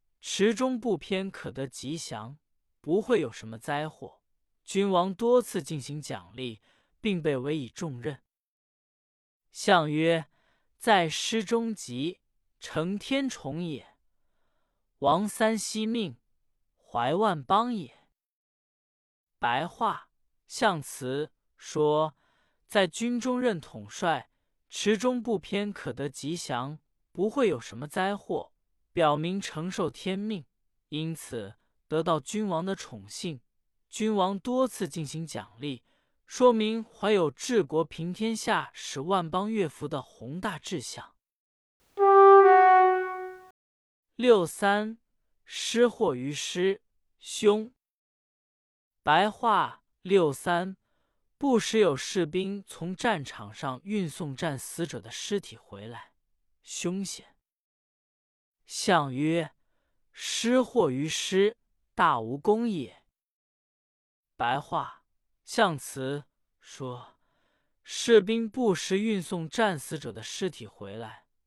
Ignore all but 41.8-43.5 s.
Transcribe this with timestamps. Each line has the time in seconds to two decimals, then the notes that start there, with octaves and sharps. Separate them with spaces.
41.99 G4
42.43 F#4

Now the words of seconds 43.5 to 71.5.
六三，失祸于师，凶。白话六三。不时有士兵从战场上运送战死者的尸体回来，凶险。相曰：失祸于师，大无功也。白话象辞说，士兵不时运送战死者的尸体回来，